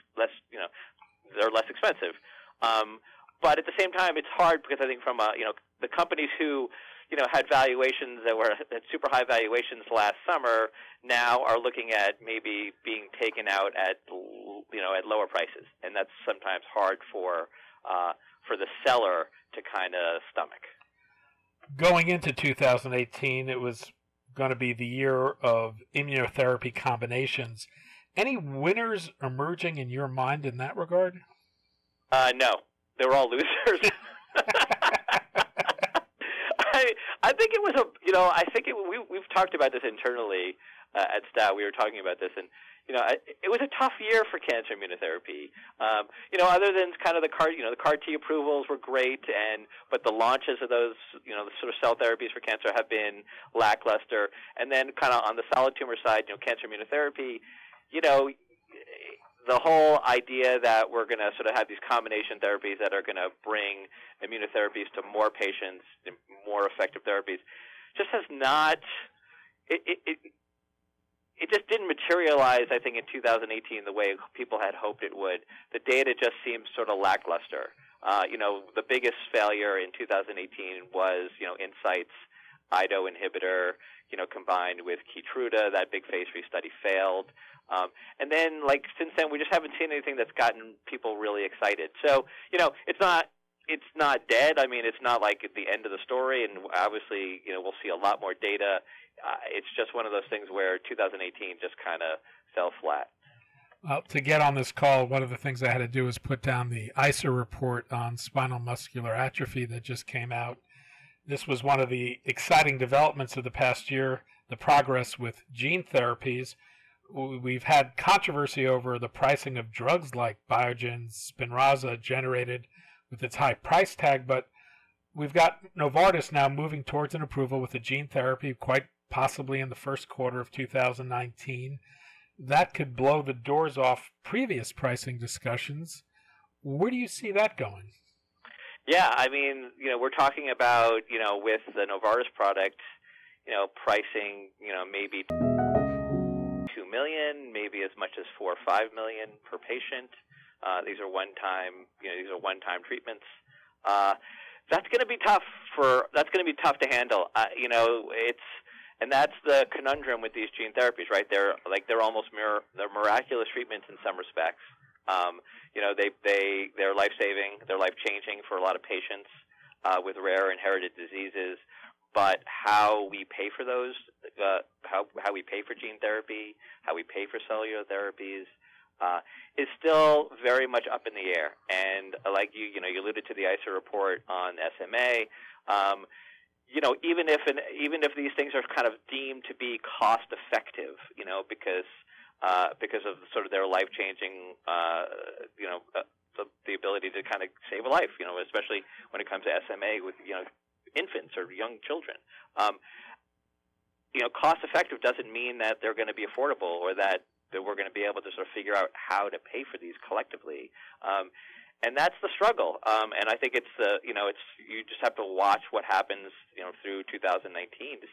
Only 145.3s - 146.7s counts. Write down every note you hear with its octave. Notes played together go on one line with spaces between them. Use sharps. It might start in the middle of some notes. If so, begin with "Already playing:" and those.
Already playing: E2 D#5
B2 G#3 E5
F#5
E5
C#2 D#5
C#3 F#3 B3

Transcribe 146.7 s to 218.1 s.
two million, maybe as much as four or five million per patient. Uh, these are one-time, you know, these are one-time treatments. Uh, that's going to be tough for. That's going to be tough to handle. Uh, you know, it's and that's the conundrum with these gene therapies, right? They're like they're almost mir- they're miraculous treatments in some respects. Um, you know, they they they're life saving, they're life changing for a lot of patients uh, with rare inherited diseases but how we pay for those, uh, how how we pay for gene therapy, how we pay for cellular therapies, uh, is still very much up in the air. And uh, like you, you know, you alluded to the ICER report on SMA. Um, you know, even if an, even if these things are kind of deemed to be cost effective, you know, because uh, because of sort of their life changing, uh, you know, uh, the, the ability to kind of save a life, you know, especially when it comes to SMA with you know infants or young children. Um, you know, cost effective doesn't mean that they're going to be affordable or that that we're going to be able to sort of figure out how to pay for these collectively. Um, and that's the struggle. Um, and I think it's the you know it's you just have to watch what happens you know through 2019 to